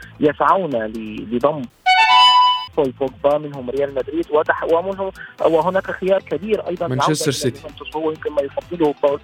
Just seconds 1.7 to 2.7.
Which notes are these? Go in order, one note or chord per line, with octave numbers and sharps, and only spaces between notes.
F#5
A5
B5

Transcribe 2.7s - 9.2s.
بول بوجبا منهم ريال مدريد ومنهم وهناك خيار كبير أيضا مانشستر سيتي. هو يمكن ما يفضله باول